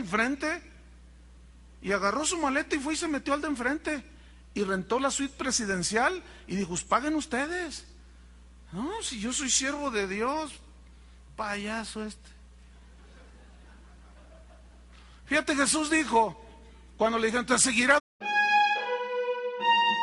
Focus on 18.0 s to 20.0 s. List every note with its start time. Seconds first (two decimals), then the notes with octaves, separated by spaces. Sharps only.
18.25 G#5
18.81 B4
19.62 A#5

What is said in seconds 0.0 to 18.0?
enfrente. Y agarró su maleta y fue y se metió al de enfrente. Y rentó la suite presidencial y dijo, pues paguen ustedes. No, si yo soy siervo de Dios, payaso este. Fíjate, Jesús dijo, Cuando le dijeron, te seguirá